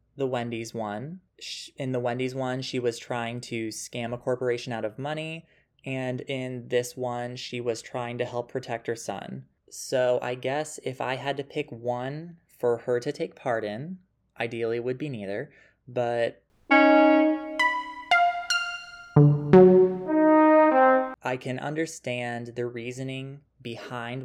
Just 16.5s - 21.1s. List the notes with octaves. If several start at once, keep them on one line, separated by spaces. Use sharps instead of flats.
C#4 D#4
B5
F5
F6
D3
F#3
D#4
C4